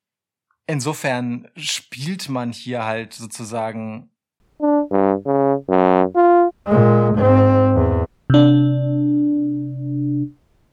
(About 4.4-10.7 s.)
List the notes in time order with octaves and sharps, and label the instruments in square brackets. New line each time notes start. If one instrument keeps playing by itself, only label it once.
[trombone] D4
G2
C#3
F#2
F4
[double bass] A#2 G#3
G#2 C4
E2
[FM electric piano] C3 D4